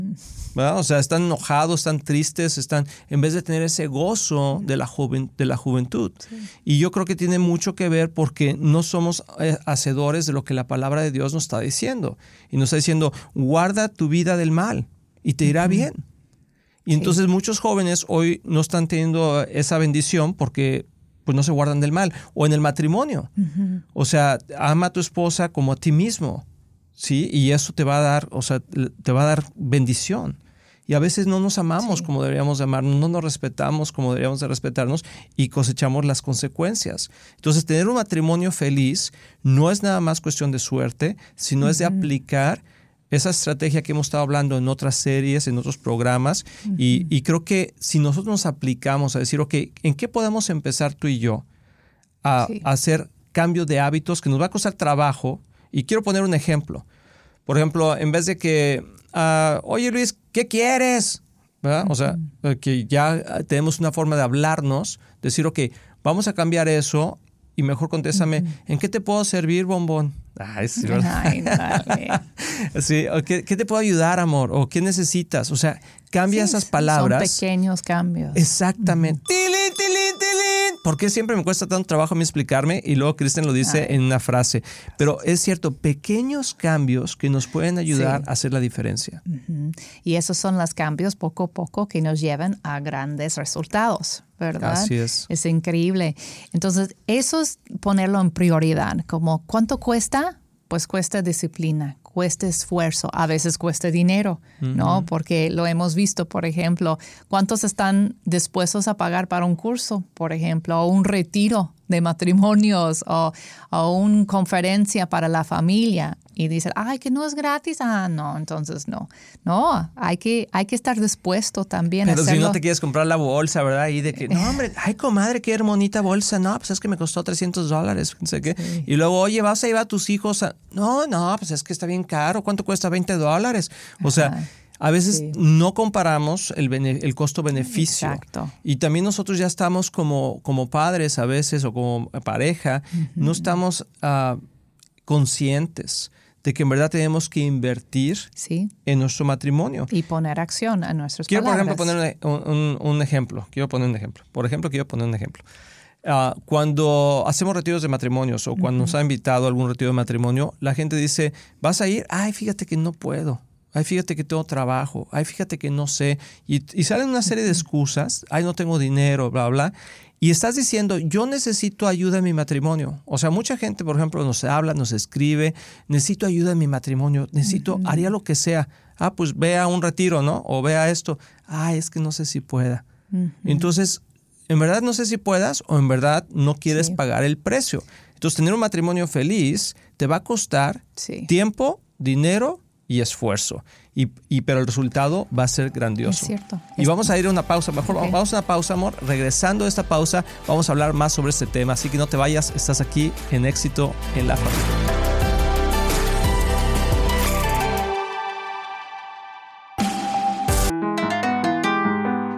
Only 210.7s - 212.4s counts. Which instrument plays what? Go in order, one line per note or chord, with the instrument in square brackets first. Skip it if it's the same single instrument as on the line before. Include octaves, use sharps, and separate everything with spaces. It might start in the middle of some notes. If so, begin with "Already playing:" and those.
Already playing: [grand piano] E3
G#3
[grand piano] G#2 [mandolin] E4
[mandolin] F4
[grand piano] B3 [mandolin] F#4
[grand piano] E3 [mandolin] F4
[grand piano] G#3 [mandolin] G4
[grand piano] G#2
B3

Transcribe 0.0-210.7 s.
O sea, están enojados, están tristes, están, en vez de tener ese gozo de la, de la juventud. Y yo creo que tiene mucho que ver porque no somos eh, hacedores de lo que la palabra de Dios nos está diciendo. Y nos está diciendo, guarda tu vida del mal y te irá bien. Y entonces muchos jóvenes hoy no están teniendo esa bendición porque pues no se guardan del mal. O en el matrimonio. O sea, ama a tu esposa como a ti mismo. ¿Sí? Y eso te va a dar, o sea, te va a dar bendición. Y a veces no nos amamos como deberíamos de amarnos, no nos respetamos como deberíamos de respetarnos y cosechamos las consecuencias. Entonces, tener un matrimonio feliz no es nada más cuestión de suerte, sino es de aplicar esa estrategia que hemos estado hablando en otras series, en otros programas. y, creo que si nosotros nos aplicamos a decir, ok, ¿en qué podemos empezar tú y yo a, a hacer cambio de hábitos que nos va a costar trabajo? Y quiero poner un ejemplo. Por ejemplo, en vez de que, ah, oye Luis, ¿qué quieres? O sea, que ya tenemos una forma de hablarnos, decir, ok, vamos a cambiar eso y mejor contéstame, ¿en qué te puedo servir, bombón? Ay, sí, Ay, sí, ¿qué, ¿qué, te puedo ayudar, amor? ¿O qué necesitas? O sea, cambia esas palabras. Son pequeños cambios. Exactamente. ¿Por qué siempre me cuesta tanto trabajo a mí explicarme? Y luego Kristen lo dice en una frase. Pero es cierto, pequeños cambios que nos pueden ayudar a hacer la diferencia. Y esos son los cambios poco a poco que nos llevan a grandes resultados, ¿verdad? Así es. Es increíble. Entonces, eso es ponerlo en prioridad, como ¿cuánto cuesta? Pues cuesta disciplina, cuesta esfuerzo, a veces cuesta dinero, ¿no? Porque lo hemos visto, por ejemplo, ¿cuántos están dispuestos a pagar para un curso, por ejemplo, o un retiro de matrimonios o, o una conferencia para la familia y dicen, ay, que no es gratis, ah, no, entonces no. No, hay que, hay que estar dispuesto también Pero si no te quieres comprar la bolsa, ¿verdad? Y de que, no, hombre, ay, comadre, qué hermonita bolsa. No, pues es que me costó 300 dólares. No sé qué. Y luego, oye, vas a llevar a tus hijos a... No, no, pues es que está bien caro. ¿Cuánto cuesta 20 dólares? O sea... A veces no comparamos el, el costo-beneficio. Exacto. Y también nosotros ya estamos como, como padres a veces o como pareja, no estamos uh, conscientes de que en verdad tenemos que invertir en nuestro matrimonio. Y poner acción a nuestros Quiero, por ejemplo, poner un, ejemplo. Quiero poner un ejemplo. Por ejemplo, quiero poner un ejemplo. Ah, cuando hacemos retiros de matrimonios o cuando nos ha invitado a algún retiro de matrimonio, la gente dice, ¿vas a ir? Ay, fíjate que no puedo. Ay, fíjate que tengo trabajo. Ay, fíjate que no sé. Y, y salen una serie de excusas. Ay, no tengo dinero, bla, bla y estás diciendo, yo necesito ayuda en mi matrimonio. O sea, mucha gente, por ejemplo, nos habla, nos escribe, necesito ayuda en mi matrimonio, necesito, haría lo que sea. Ah, pues vea un retiro, ¿no? O vea esto. Ah, es que no sé si pueda. Entonces, en verdad no sé si puedas o en verdad no quieres pagar el precio. Entonces, tener un matrimonio feliz te va a costar tiempo, dinero y esfuerzo. Y, y, pero el resultado va a ser grandioso. Es cierto. Y vamos a ir a una pausa. Mejor vamos a una pausa, amor. Regresando a esta pausa, vamos a hablar más sobre este tema. Así que no te vayas, estás aquí en éxito en la familia.